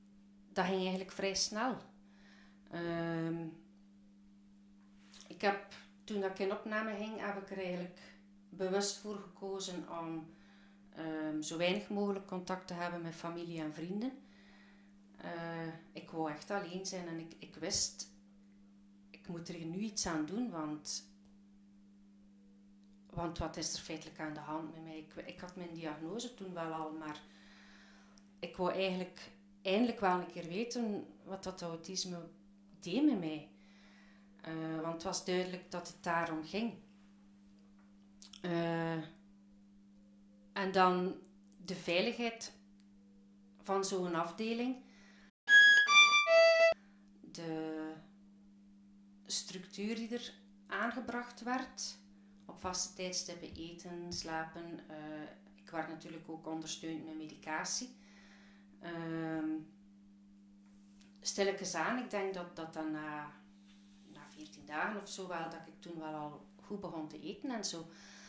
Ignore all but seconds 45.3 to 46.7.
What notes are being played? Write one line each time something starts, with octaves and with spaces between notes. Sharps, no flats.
G#6
D6
E5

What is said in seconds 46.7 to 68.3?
de structuur die er aangebracht werd. Op vaste tijdstippen eten, slapen. Uh, ik werd natuurlijk ook ondersteund met medicatie. Uh, stilletjes aan, ik denk dat dat dan na, na 14 dagen of zo wel, dat ik toen wel al goed begon te eten en zo.